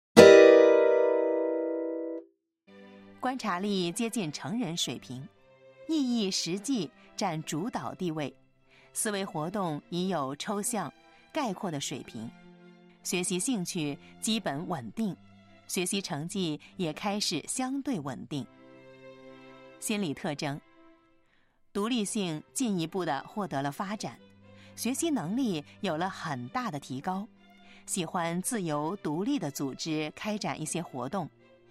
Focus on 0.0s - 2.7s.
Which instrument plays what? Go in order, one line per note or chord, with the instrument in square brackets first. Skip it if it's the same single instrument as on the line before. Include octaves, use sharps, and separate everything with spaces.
[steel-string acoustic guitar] E4 G4 A#4 B4 D5 D#5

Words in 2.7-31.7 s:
观察力接近成人水平，意义实际占主导地位，思维活动已有抽象、概括的水平，学习兴趣基本稳定，学习成绩也开始相对稳定。心理特征：独立性进一步的获得了发展。学习能力有了很大的提高，喜欢自由独立的组织开展一些活动。